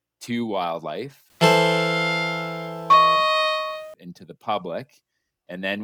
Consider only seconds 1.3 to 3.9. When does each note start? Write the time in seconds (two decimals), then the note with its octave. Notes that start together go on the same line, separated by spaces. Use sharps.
1.41 E3 A4 C5 F5
2.90 D#5 C#6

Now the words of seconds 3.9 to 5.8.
and to the public. And then